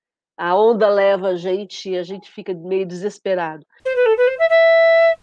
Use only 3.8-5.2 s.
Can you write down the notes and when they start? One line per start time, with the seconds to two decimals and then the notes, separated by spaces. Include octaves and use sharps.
3.85 C5
3.95 B4
4.05 A4
4.17 B4
4.27 C5
4.38 E5
4.49 E5